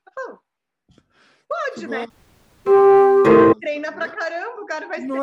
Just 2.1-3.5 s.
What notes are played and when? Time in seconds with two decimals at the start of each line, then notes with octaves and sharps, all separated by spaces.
2.66 C4 G4
3.25 A2 D#3 C5